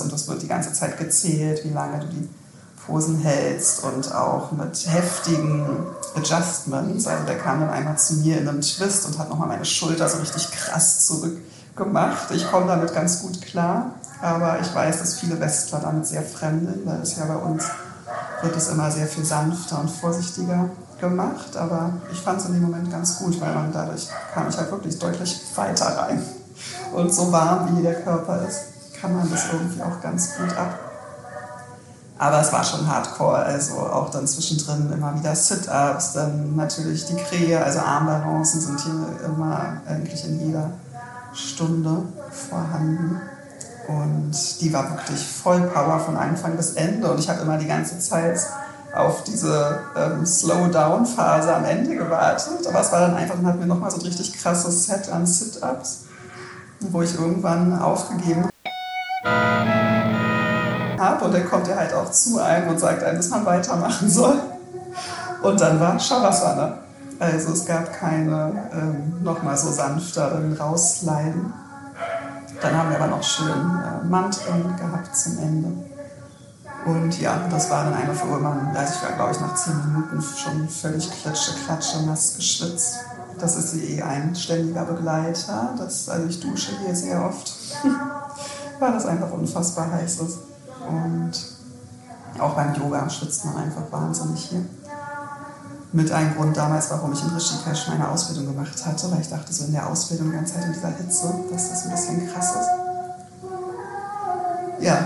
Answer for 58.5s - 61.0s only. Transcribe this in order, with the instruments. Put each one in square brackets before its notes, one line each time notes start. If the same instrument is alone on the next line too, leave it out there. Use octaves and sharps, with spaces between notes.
[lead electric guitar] F#5
[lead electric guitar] B1 E2 [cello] A2 [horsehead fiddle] B4 [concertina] D#5 F5 F6
[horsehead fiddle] A#3 E5 [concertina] G#5
[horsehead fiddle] B4 D#5 [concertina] F6